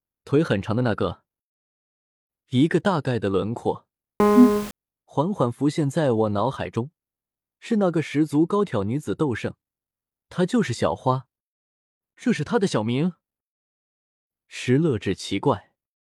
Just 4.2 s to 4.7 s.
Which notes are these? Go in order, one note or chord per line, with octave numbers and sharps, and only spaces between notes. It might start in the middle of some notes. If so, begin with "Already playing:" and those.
Already playing: G#3
B3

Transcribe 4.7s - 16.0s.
缓缓浮现在我脑海中，是那个十足高挑女子斗圣。她就是小花，这是她的小名。石乐志奇怪，